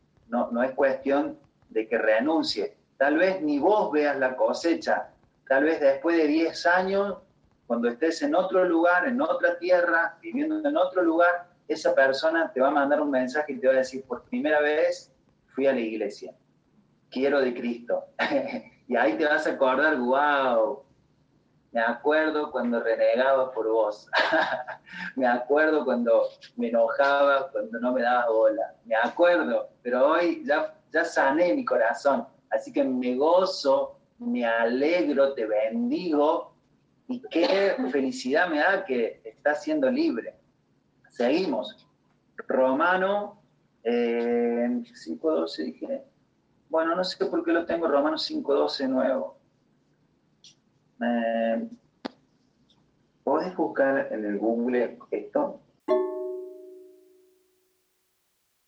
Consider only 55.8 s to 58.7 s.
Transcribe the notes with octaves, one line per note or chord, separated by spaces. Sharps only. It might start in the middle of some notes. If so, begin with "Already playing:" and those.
D#4 F#4 G4 D#5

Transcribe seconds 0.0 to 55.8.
No, no es cuestión de que renuncie. Tal vez ni vos veas la cosecha. Tal vez después de 10 años, cuando estés en otro lugar, en otra tierra, viviendo en otro lugar, esa persona te va a mandar un mensaje y te va a decir, por primera vez fui a la iglesia, quiero de Cristo. y ahí te vas a acordar, wow, me acuerdo cuando renegaba por vos. me acuerdo cuando me enojaba, cuando no me dabas bola. Me acuerdo, pero hoy ya, ya sané mi corazón. Así que me gozo, me alegro, te bendigo. Y qué felicidad me da que estás siendo libre. Seguimos. Romano eh, 5.12 dije. Bueno, no sé por qué lo tengo Romano 5.12 nuevo. Eh, ¿Podés buscar en el Google esto?